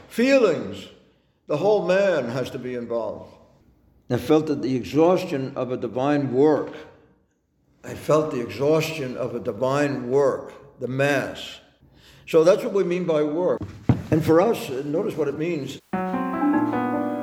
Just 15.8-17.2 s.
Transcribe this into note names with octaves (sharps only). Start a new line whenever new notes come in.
F#3
C4
E4
D4
A#2 D#4
B3
D4